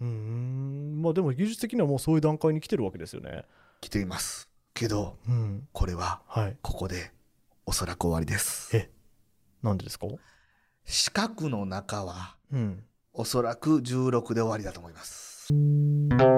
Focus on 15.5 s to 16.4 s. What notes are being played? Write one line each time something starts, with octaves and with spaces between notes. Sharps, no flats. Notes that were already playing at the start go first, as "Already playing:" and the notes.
Already playing: D3
B2
C3